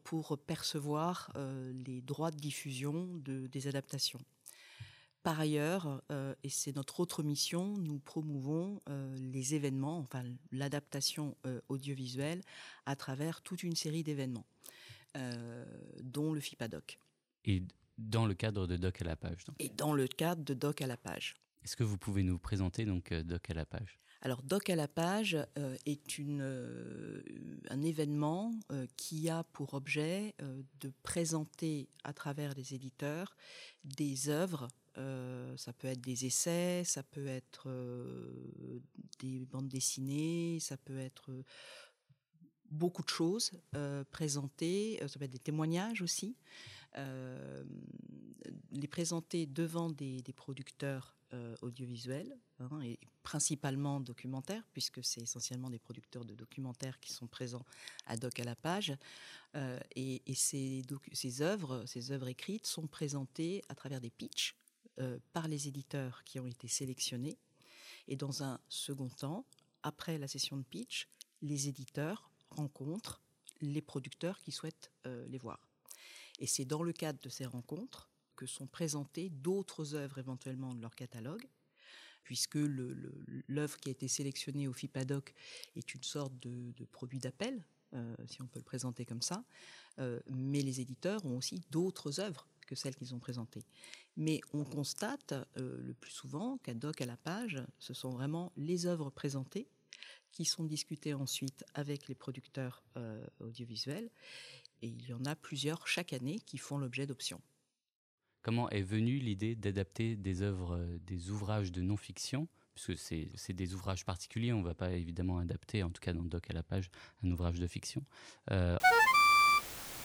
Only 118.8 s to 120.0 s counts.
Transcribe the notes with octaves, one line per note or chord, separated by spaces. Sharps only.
F#5
A#4
A5
C6
D6